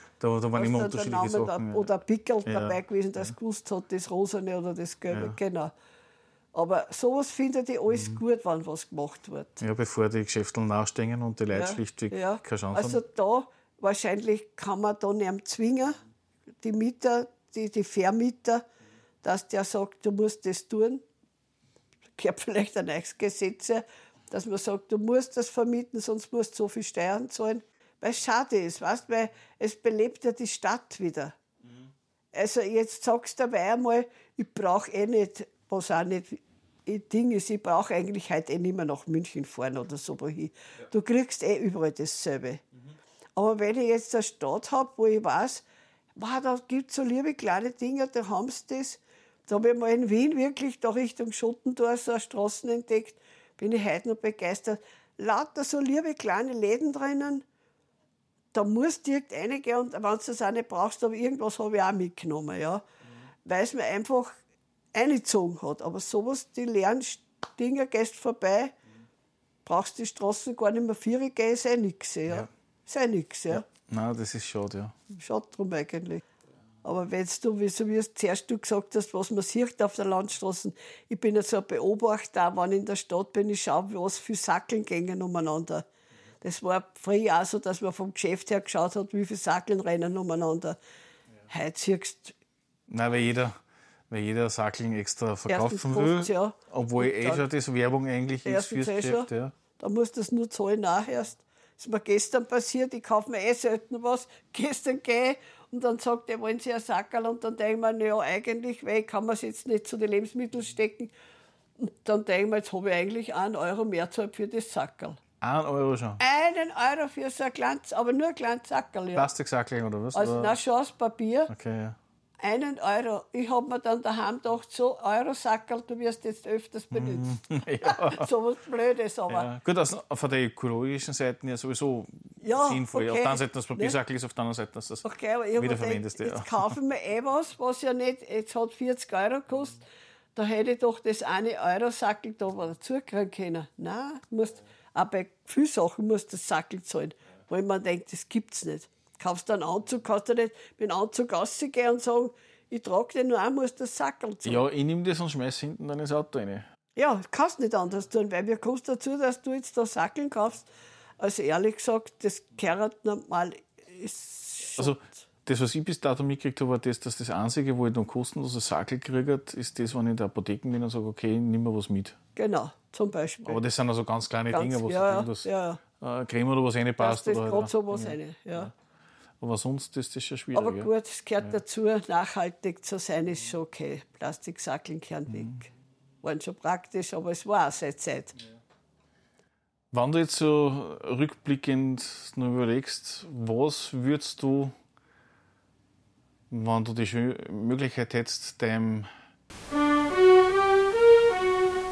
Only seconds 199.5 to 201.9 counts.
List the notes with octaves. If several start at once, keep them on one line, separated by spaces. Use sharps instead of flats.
D4
F#4
G4
A#4
F#4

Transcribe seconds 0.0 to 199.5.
Da, da waren immer unterschiedliche Sachen. Da, ja. oder ein Pickel Ja. dabei gewesen, das gewusst hat, das Rosane oder das Gelbe, Ja. genau. Aber sowas finde ich alles Mhm. gut, wenn was gemacht wird. ja, bevor die Geschäfte nachstehen und die Leute schlichtweg ja. keine Chance Also haben. da, wahrscheinlich kann man da nicht zwingen, die Mieter, die, die Vermieter, dass der sagt, du musst das tun. Gehört vielleicht ein neues Gesetz, dass man sagt, du musst das vermieten, sonst musst du so viel Steuern zahlen. Weil es schade ist, weißt, weil es belebt ja die Stadt wieder. Also jetzt sagst du dabei einmal, ich brauche eh nicht, was auch nicht ein Ding ist, ich brauche eigentlich heute eh nicht mehr nach München fahren oder so wohin. Du kriegst eh überall dasselbe. Aber wenn ich jetzt eine Stadt habe, wo ich weiß, wow, da gibt es so liebe kleine Dinge, da haben sie das. Da habe ich mal in Wien wirklich da Richtung Schottentor so eine Straßen entdeckt, bin ich heute noch begeistert. Lauter so liebe kleine Läden drinnen, da musst du direkt reingehen und wenn du das auch nicht brauchst, aber irgendwas habe ich auch mitgenommen, ja. Weil es mir einfach eingezogen hat. Aber sowas, die leeren Dinger, gehst vorbei, brauchst die Straßen gar nicht mehr vier gehen, ist eh nix, ja. Ja. Ist eh nix, ja. Nein, das ist schade, ja. Schade drum eigentlich. Aber wenn du, wie so wie es zuerst du gesagt hast, was man sieht auf der Landstraße, ich bin ja so ein Beobachter, wenn ich in der Stadt bin, ich schaue, was für Sackeln gängen umeinander. Das war früher auch so, dass man vom Geschäft her geschaut hat, wie viele Sackeln rennen umeinander. Heute siehst Nein, weil jeder, weil jeder Sackeln extra verkaufen will. ja. Obwohl eh schon das Werbung eigentlich ist fürs eh Geschäft. schon, Ja. da musst du es nur zahlen nachher ist mir gestern passiert, ich kaufe mir eh selten was. Gestern gehe ich und dann sagt er, wollen Sie ein Sackerl? Und dann denke ich mir, naja, eigentlich, weil ich kann man es jetzt nicht zu den Lebensmitteln stecken. Und dann denke ich mir, jetzt habe ich eigentlich einen Euro mehr gezahlt für das Sackerl. Ein Euro schon. Einen Euro für so ein kleines, aber nur ein kleines Sackerl, ja. Plastiksackeln oder was? Also, oder? na, schon aus Papier. Okay, ja. Einen Euro. Ich habe mir dann daheim gedacht, so Euro-Sackerl, du wirst jetzt öfters benutzt. so was Blödes, aber. Ja. Gut, also von der ökologischen Seite ja sowieso Ja, sinnvoll. okay. Auf der einen Seite das Ne? Papiersackel ist, auf der anderen Seite dass das Okay, aber ich wiederverwendest. gedacht, Ja. jetzt kaufen wir eh was, was ja nicht, jetzt hat 40 Euro gekostet. Da hätte ich doch das eine Euro-Sackel da mal dazukriegen können. Nein, du musst, auch bei vielen Sachen musst du das Sackel zahlen. Wo ich mir denke, das gibt's nicht. Kaufst du einen Anzug, kannst du nicht mit dem Anzug rausgehen und sagen, ich trage den nur ein, muss das Sackel zahlen. ja, ich nehme das und schmeiß hinten dann ins Auto rein. Ja, kannst nicht anders tun, weil mir kommt dazu, dass du jetzt da Sackeln kaufst. Also ehrlich gesagt, das gehört normal. Ist Also, das, was ich bis dato mitgekriegt habe, war das, dass das Einzige, wo ich dann kostenloses Sackel gekriegt ist das, wenn ich in der Apotheke bin und sage, okay, nimm mir was mit. genau, zum Beispiel. Aber das sind also ganz kleine Ganz- Dinge, wo ja, ja, das ja, äh, Creme oder was reinpasst. Passt das oder, gerade so was ja. rein. Ja. Aber sonst ist das schon schwierig. Aber ja. gut, es gehört dazu, nachhaltig zu sein, ist schon okay. Plastiksackeln gehören Mhm. weg. Waren schon praktisch, aber es war auch seine Zeit. Wenn du jetzt so rückblickend nur überlegst, was würdest du, wenn du die Möglichkeit hättest, deinem